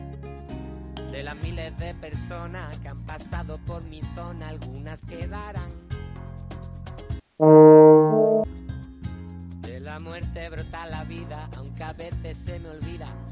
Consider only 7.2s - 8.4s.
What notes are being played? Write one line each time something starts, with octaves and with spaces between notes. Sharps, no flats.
D#3
A3